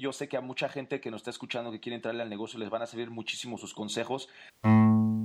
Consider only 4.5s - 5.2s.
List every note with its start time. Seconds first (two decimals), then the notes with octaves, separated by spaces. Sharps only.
4.64 A2